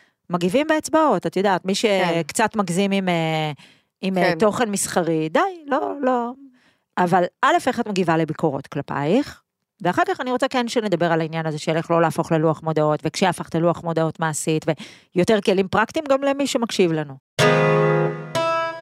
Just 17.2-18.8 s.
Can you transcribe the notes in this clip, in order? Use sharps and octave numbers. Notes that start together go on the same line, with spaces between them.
D#3 F3 G#3 B3
E4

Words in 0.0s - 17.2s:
מגיבים באצבעות, את יודעת, מי כן. שקצת מגזים עם, אה, עם אה, כן. תוכן מסחרי, די, לא, לא. אבל א', איך את מגיבה לביקורות כלפייך? ואחר כך אני רוצה כן שנדבר על העניין הזה של איך לא להפוך ללוח מודעות, וכשהפכת ללוח מודעות מה עשית, ויותר כלים פרקטיים גם למי שמקשיב לנו.